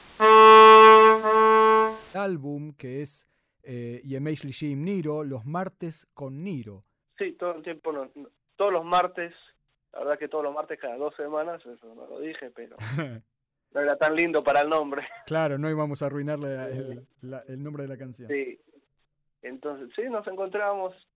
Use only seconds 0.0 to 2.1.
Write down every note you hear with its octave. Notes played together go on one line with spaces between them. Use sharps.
A3
A3